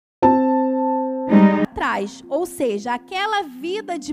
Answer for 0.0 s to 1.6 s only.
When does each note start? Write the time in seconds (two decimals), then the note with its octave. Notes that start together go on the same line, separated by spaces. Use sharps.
0.22 C4 A5
1.31 G3 G#3 D#4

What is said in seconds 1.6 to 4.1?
trás, ou seja, aquela vida de